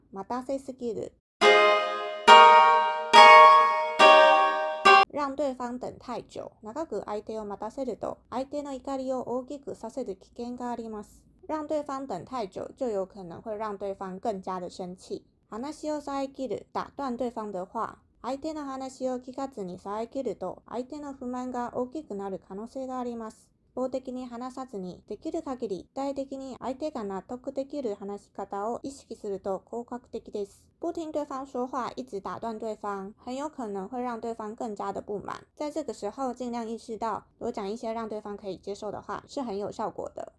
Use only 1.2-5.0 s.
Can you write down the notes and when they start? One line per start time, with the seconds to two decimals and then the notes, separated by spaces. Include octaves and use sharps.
1.41 F4 G#4 C5 D#5
2.28 A#4 D#5 G5 C#6
3.13 A#4 D#5 G#5 C#6
3.99 D#4 G4 C#5 G5
4.85 G4 C#5 G5 C6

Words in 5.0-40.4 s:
让对方等太久。長く相手を待たせると、相手の怒りを大きくさせる危険があります。让对方等太久，就有可能会让对方更加的生气。話を遮る。打断对方的話。相手の話を聞かずに遮ると、相手の不満が大きくなる可能性があります。方的に話さずに、できる限り具体的に相手が納得できる話し方を意識すると効果的です。不听对方说话，一直打断对方，很有可能会让对方更加的不满。在这个时候，尽量意识到多讲一些让对方可以接受的话，是很有效果的。